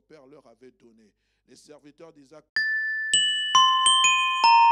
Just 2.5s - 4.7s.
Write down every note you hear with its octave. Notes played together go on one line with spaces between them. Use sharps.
A6
F#7
C6
G7
D#7
A#5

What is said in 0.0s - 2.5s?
père leur avait donnés. Les serviteurs d'Isaac